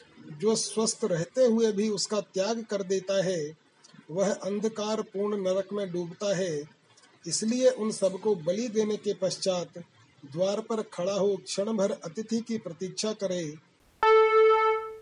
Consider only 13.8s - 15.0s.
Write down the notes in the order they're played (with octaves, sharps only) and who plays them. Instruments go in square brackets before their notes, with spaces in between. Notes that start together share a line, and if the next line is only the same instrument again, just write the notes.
[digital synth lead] A4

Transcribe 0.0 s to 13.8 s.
जो स्वस्थ रहते हुए भी उसका त्याग कर देता है, वह अंधकार पूर्ण नरक में डूबता है। इसलिए उन सबको बलि देने के पश्चात द्वार पर खड़ा हो क्षण भर अतिथि की प्रतीक्षा करे।